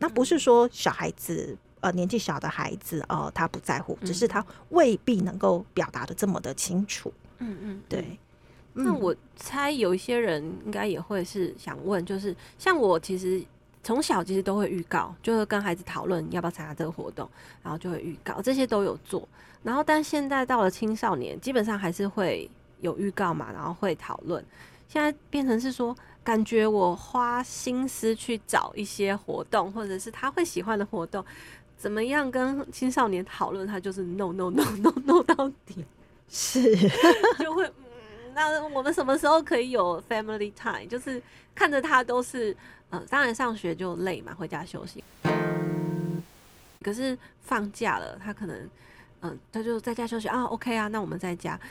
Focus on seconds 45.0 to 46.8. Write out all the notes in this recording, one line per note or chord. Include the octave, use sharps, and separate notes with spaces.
D#3 F3 A3 D#4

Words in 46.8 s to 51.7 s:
可是放假了，他可能 嗯、呃，他就在家休息啊，OK 啊，那我们在家。